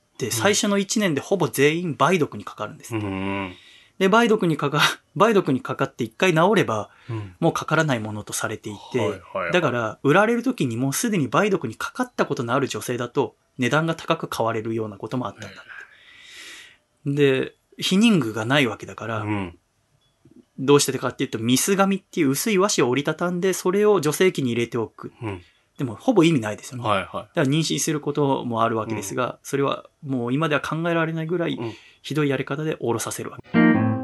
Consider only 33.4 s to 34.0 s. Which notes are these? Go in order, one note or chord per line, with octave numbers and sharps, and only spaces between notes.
F3 A#3 D#4
A2 C4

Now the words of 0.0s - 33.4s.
て、最初の1年でほぼ全員梅毒にかかるんです。うん。で、梅毒にかか、梅毒にかかって一回治れば、うん。もうかからないものとされていて、だから、売られる時にもうすでに梅毒にかかったことのある女性だと、値段が高く買われるようなこともあったんだって。で、避妊具がないわけだから、うん。どうしてかっていうと、ミス紙っていう薄い和紙を折りたたんで、それを女性器に入れておく。うん。でも、ほぼ意味ないですよね。はいはだから妊娠することもあるわけですが、それはもう今では考えられないぐらいうんひどいやり方で下ろさせるわい。